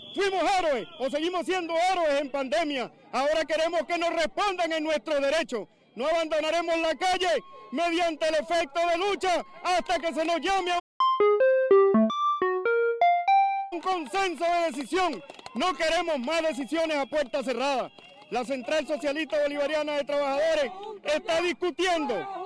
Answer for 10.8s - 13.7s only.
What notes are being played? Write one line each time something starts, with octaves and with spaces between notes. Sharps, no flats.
C6
G#4
C5
G4
A3
D6
F#4
A#4
F5
G5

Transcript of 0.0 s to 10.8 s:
fuimos héroes o seguimos siendo héroes en pandemia. Ahora queremos que nos respondan en nuestros derechos. No abandonaremos la calle mediante el efecto de lucha hasta que se nos llame a